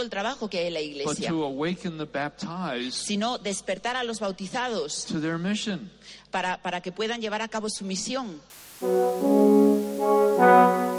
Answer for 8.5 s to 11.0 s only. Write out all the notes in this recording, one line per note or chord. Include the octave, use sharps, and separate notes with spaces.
F#3 B3
G#3 C#4
G#3 C#4
F#3 B3